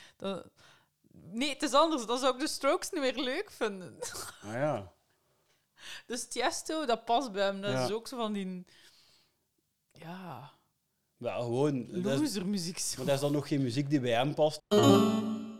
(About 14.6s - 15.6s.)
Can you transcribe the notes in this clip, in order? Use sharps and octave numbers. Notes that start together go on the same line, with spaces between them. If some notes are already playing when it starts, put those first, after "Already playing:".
G#3
A#2
C#4
G3
A3